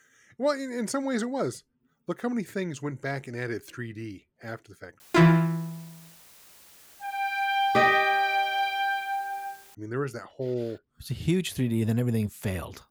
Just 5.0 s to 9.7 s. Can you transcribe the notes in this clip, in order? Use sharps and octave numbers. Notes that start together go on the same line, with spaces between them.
E3 E4 F4
G5
G4 D#5